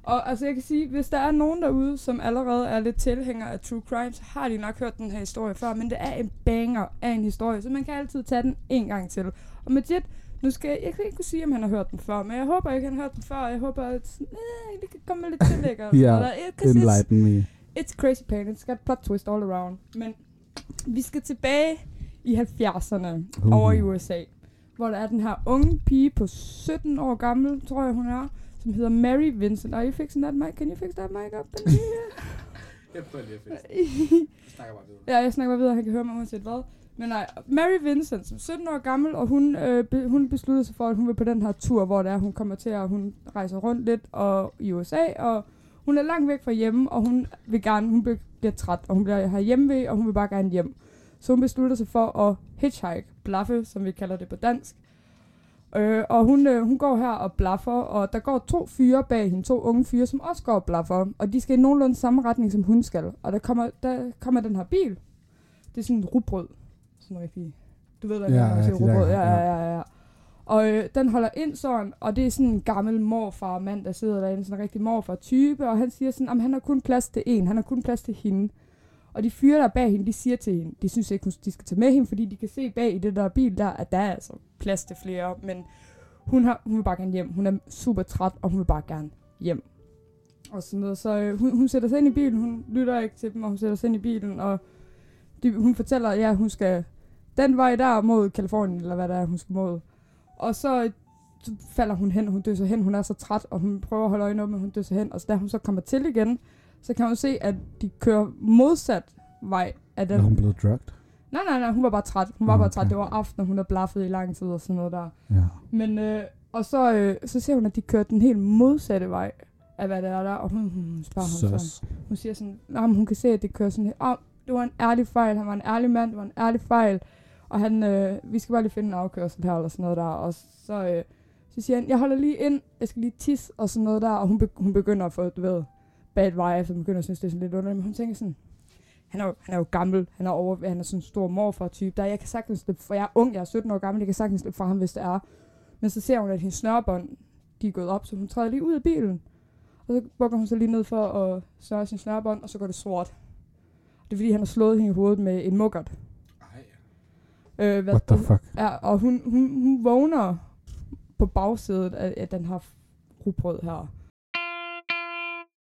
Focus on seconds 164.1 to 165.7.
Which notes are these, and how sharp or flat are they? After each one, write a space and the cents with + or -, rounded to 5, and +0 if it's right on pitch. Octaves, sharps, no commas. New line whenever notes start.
F4 -25
F4 -35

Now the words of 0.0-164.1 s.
Og altså, jeg kan sige, hvis der er nogen derude, som allerede er lidt tilhængere af true crime, så har de nok hørt den her historie før, men det er en banger af en historie, så man kan altid tage den en gang til. Og med Jet, nu skal jeg, jeg kan ikke kunne sige, om han har hørt den før, men jeg håber ikke, han har hørt den før. Jeg håber, at øh, det kan komme med lidt tillæg. Ja, Enlighten me. it's crazy pain. It's got plot twist all around. Men vi skal tilbage i 70'erne Uh. over i USA, hvor der er den her unge pige på 17 år gammel, tror jeg hun er, som hedder Mary Vincent. Are you fixing that mic? Can you fix that mic up? Jeg prøver lige at fikse snakker bare videre. ja, jeg snakker bare videre, han kan høre mig uanset hvad. Men nej, Mary Vincent, som 17 år gammel, og hun, øh, be, hun besluttede sig for, at hun vil på den her tur, hvor det er, hun kommer til at, hun rejser rundt lidt og, i USA, og hun er langt væk fra hjemme, og hun vil gerne, hun bliver træt, og hun bliver her hjemme ved, og hun vil bare gerne hjem. Så hun beslutter sig for at hitchhike, blaffe, som vi kalder det på dansk. Øh, og hun, øh, hun går her og blaffer, og der går to fyre bag hende, to unge fyre, som også går og blaffer, og de skal i nogenlunde samme retning, som hun skal. Og der kommer, der kommer den her bil. Det er sådan en rugbrød. Sådan rigtig... Du ved, hvad Ja, jeg mener, ja, når jeg siger de der- rugbrød. Ja, ja. ja, ja, ja. Og øh, den holder ind sådan, og det er sådan en gammel morfar mand, der sidder derinde, sådan en rigtig morfar type, og han siger sådan, at han har kun plads til en, han har kun plads til hende. Og de fyre, der er bag hende, de siger til hende, de synes ikke, de skal tage med hende, fordi de kan se bag i det der bil der, at der er altså plads til flere, men hun, har, hun vil bare gerne hjem. Hun er super træt, og hun vil bare gerne hjem. Og sådan noget. Så øh, hun, hun sætter sig ind i bilen, hun lytter ikke til dem, og hun sætter sig ind i bilen, og de, hun fortæller, at ja, hun skal den vej der mod Kalifornien, eller hvad der er, hun skal mod. Og så, øh, så falder hun hen, og hun døser hen, hun er så træt, og hun prøver at holde øjnene op, men hun døser hen, og så da hun så kommer til igen, så kan hun se, at de kører modsat vej af den. Er hun blevet drugged? Nej, nej, nej, hun var bare træt. Hun var Nå, bare okay. træt. Det var aften, og hun har blaffet i lang tid og sådan noget der. Ja. Men, øh, og så, øh, så ser hun, at de kørte den helt modsatte vej af, hvad det er der. Og hun, hun spørger ham Søs. så. Hun siger sådan, "Nå, men hun kan se, at det kører sådan her. Oh, det var en ærlig fejl. Han var en ærlig mand. Det var en ærlig fejl. Og han, øh, vi skal bare lige finde en afkørsel her, eller sådan noget der. Og så, øh, så siger han, jeg holder lige ind. Jeg skal lige tisse, og sådan noget der. Og hun, be- hun begynder at få, du ved, bad vibe, så hun begynder at synes, det er sådan lidt underligt. Men hun tænker sådan, han er, jo, han er jo gammel, han er, over, han er sådan en stor morfar-type. Der, jeg kan sagtens slippe, for jeg er ung, jeg er 17 år gammel, jeg kan sagtens slippe fra ham, hvis det er. Men så ser hun, at hendes snørbånd, de er gået op, så hun træder lige ud af bilen. Og så bukker hun så lige ned for at snøre sin snørbånd, og så går det sort. Det er fordi, han har slået hende i hovedet med en muggert. Øh, hvad, What the fuck? Ja, og hun, hun, hun vågner på bagsædet af, af den her rugbrød her.